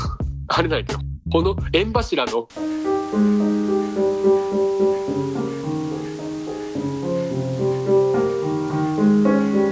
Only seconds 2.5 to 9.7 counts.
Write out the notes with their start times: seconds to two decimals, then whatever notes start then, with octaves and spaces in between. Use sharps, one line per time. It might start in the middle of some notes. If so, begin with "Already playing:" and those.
2.56 D#4
2.84 G4
3.13 G#3
3.40 D#4
3.68 G4
3.96 G3
4.24 G3
4.52 G3
4.79 G3
5.08 C#3
5.35 A#3
5.63 D#3
5.91 G#4
6.19 D#4
6.47 G#4
6.75 C#3
7.02 F3
7.30 C3
7.59 G3
7.86 G3
8.14 A#3
8.42 D#3
8.70 D#3
8.98 G#3
9.25 C#4
9.53 G3